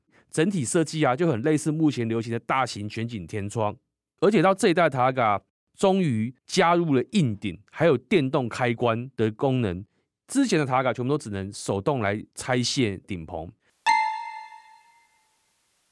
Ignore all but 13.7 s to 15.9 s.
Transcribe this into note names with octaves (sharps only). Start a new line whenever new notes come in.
A5 A#5 C7